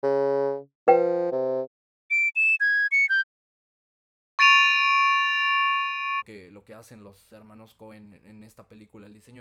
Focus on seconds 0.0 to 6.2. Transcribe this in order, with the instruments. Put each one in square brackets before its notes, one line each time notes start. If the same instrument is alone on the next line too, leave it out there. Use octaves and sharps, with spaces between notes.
[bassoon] C#3
[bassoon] F3 [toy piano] B4 G5
[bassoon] C3
[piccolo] D7
E7
G#6
C#7
G6
[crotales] C#6 A6 D7 D#7 F7